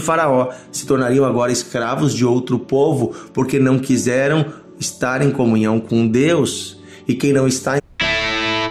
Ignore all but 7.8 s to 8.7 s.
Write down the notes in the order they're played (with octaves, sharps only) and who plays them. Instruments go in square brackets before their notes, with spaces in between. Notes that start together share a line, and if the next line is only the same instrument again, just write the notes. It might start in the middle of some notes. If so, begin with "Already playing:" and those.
[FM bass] D1 [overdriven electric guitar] A3 E4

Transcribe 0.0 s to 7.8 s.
Faraó, se tornariam agora escravos de outro povo, porque não quiseram estar em comunhão com Deus. E quem não está